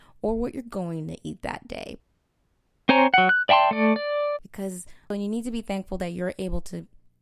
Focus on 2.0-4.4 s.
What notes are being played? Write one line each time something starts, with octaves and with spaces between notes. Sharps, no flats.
C4 C5 C#5 G#5 A#5
F#3 F#5
F#6
D5 E5 G5 A5 C6
A3 D5
D5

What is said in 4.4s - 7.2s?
Because when you need to be thankful that you're able to